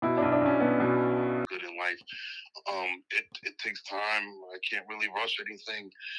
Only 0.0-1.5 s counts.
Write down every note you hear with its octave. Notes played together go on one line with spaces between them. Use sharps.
B2 E4
B1 D4
D4
B1 C#4
B2 B3
B2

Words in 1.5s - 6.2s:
good in life. Um, it, it takes time. I can't really rush anything